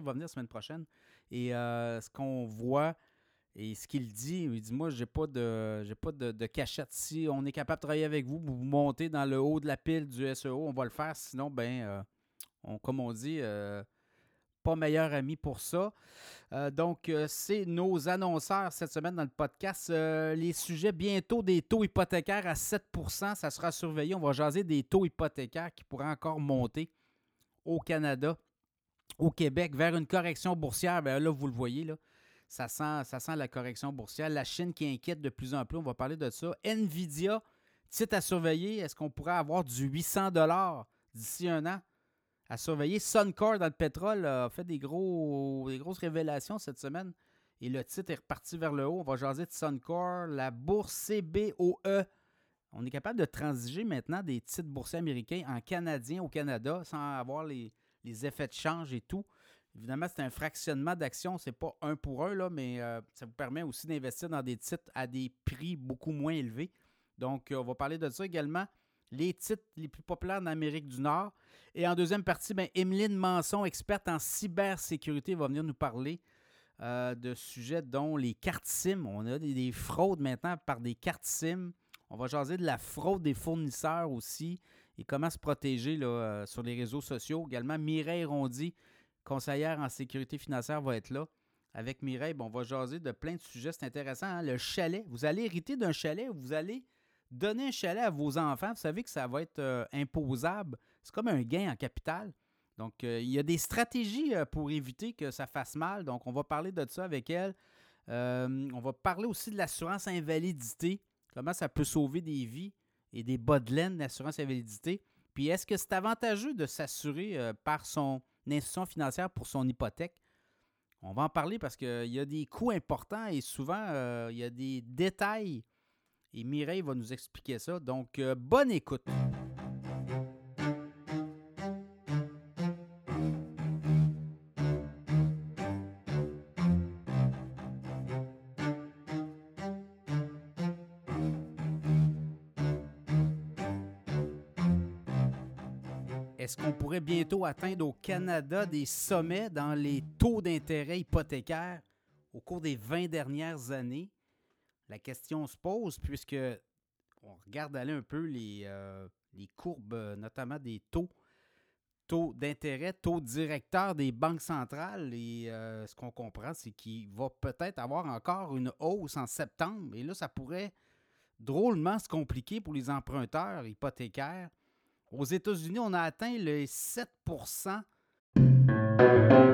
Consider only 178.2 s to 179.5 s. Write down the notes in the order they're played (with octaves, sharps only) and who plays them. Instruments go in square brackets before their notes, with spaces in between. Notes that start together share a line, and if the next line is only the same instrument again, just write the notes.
[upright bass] C3
A2
B2
A2
C3